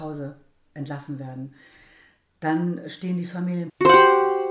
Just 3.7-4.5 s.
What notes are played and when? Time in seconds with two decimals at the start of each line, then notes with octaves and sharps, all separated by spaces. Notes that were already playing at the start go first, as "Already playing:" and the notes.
3.81 F#4
3.85 C5
3.89 F#5
3.94 G4